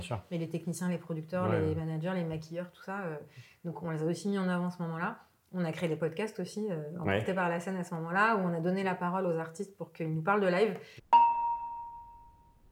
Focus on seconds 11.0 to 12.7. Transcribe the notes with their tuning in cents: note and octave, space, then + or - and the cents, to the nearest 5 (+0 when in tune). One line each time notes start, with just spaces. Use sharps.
A#5 +10